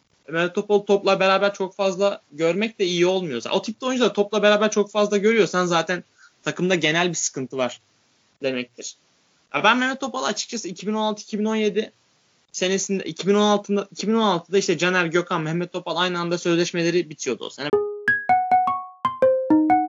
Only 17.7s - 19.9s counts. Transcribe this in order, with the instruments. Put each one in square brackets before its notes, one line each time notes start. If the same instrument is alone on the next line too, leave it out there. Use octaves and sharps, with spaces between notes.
[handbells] G#4
G#6
F#5
F#5
C#6
C6
C5
D#4
F#5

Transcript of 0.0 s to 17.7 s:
Mehmet Topal'ı topla beraber çok fazla görmek de iyi olmuyor. O tipte oyuncular topla beraber çok fazla görüyorsan zaten takımda genel bir sıkıntı var demektir. Ya ben Mehmet Topal'ı açıkçası 2016-2017 senesinde 2016'da 2016'da işte Caner Gökhan Mehmet Topal aynı anda sözleşmeleri bitiyordu sene.